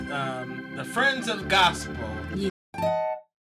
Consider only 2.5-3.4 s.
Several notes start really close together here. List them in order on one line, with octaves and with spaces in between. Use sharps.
G5 A5 D#5 F#5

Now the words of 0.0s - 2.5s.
um, the Friends of Gospel Yeah.